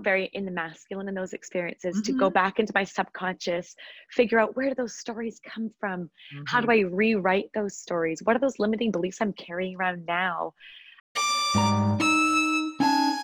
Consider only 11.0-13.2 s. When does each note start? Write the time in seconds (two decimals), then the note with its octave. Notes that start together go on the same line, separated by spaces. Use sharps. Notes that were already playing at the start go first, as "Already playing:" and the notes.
11.16 D6
11.55 G#2 G3 A#5
12.00 D#4 E6
12.80 C#4 D#4 G#5 A5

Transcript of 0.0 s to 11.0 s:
very in the masculine in those experiences mm-hmm. to go mm-hmm. back into my subconscious, figure out where do those stories come from? Mm-hmm. How do I rewrite those stories? What are those limiting beliefs I'm carrying around now?